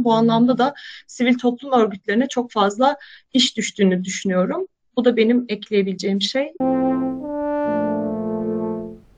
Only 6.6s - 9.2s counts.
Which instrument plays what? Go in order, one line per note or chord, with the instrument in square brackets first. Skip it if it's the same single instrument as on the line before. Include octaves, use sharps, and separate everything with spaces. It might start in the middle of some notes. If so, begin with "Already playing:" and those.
Already playing: [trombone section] A2 F3 A3 C4
D4
A#2 F3 A3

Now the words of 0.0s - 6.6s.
Bu anlamda da sivil toplum örgütlerine çok fazla iş düştüğünü düşünüyorum. Bu da benim ekleyebileceğim şey.